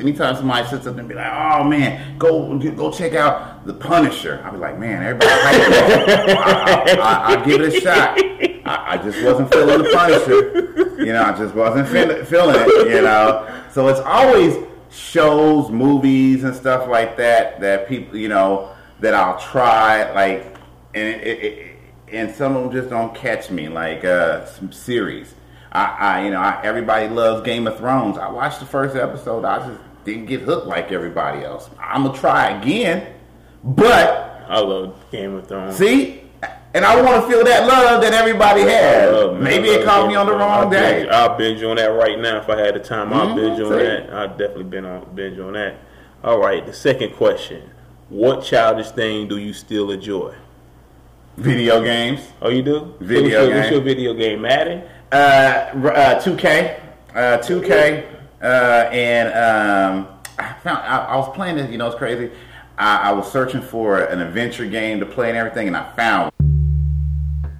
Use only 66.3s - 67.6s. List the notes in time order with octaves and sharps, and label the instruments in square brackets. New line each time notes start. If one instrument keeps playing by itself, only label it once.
[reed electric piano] D2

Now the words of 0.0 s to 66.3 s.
Anytime somebody sits up and be like, "Oh man, go go check out The Punisher," I'll be like, "Man, everybody. I, I, give it a shot." I, I just wasn't feeling The Punisher. You know, I just wasn't feel, feeling it. You know, so it's always shows, movies, and stuff like that that people, you know, that I'll try. Like, and it, it, it, and some of them just don't catch me. Like uh, some series. I, I you know, I, everybody loves Game of Thrones. I watched the first episode. I just didn't get hooked like everybody else. I'm gonna try again, but I love Game of Thrones. see, and I want to feel that love that everybody has. love- Maybe it caught me on the wrong I'll day. Binge, I'll binge on that right now if I had the time. I'll Mhm, binge on see? that. I've definitely been on binge on that. All right, the second question: What childish thing do you still enjoy? Video games. Oh, you do? Video what's, your, what's your video game, Madden? Uh, uh, 2K, uh, 2K, uh, and um, I found I, I was playing this. You know, it's crazy. I, I was searching for an adventure game to play and everything, and I found